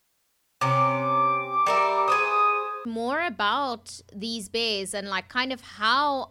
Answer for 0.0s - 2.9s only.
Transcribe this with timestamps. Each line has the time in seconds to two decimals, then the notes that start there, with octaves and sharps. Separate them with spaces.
0.61 C3 C#4 D6
1.66 G3 A#4 E5
2.08 G#4 B4 C5 D#6